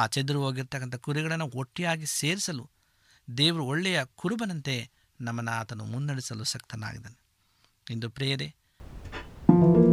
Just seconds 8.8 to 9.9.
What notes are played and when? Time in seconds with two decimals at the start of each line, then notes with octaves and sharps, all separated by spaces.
9.49 F3
9.61 E3
9.75 A#3